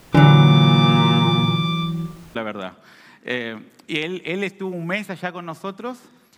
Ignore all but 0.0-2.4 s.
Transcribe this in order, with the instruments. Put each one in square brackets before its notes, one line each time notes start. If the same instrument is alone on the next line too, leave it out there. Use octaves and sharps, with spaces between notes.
[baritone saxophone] A#2 [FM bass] D3 [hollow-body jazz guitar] E3 F#3 [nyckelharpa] D6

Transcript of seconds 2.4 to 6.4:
la verdad. Eh, y él, él, estuvo un mes allá con nosotros